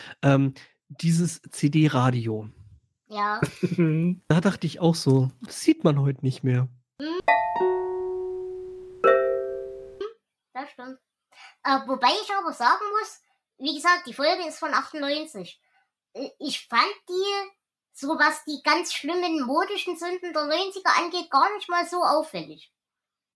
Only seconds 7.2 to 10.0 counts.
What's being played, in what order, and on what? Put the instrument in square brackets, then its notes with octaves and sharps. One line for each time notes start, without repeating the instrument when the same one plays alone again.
[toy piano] E5 F5 A5
[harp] F#4 A#5
[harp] G4 [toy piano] A#4 C5 E5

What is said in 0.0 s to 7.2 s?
Ähm, dieses CD-Radio. Ja, Da dachte ich auch so, das sieht man heute nicht mehr.